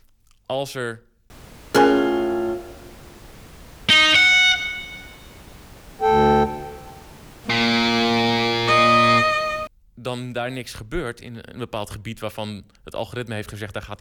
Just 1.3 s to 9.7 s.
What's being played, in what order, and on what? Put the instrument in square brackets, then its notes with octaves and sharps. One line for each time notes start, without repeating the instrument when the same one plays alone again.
[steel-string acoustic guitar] A2 C#4 F4 [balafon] G#4 A#4 G#5
[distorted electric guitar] D#4
F#5
[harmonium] D2 A4 G5
[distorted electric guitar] A#2 [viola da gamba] A#3
[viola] D#5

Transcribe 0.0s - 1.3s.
als er